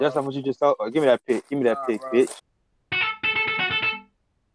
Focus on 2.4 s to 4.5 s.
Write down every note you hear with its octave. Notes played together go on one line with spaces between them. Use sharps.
F#4
A4
A4
A4
A4
F#4
A4
A4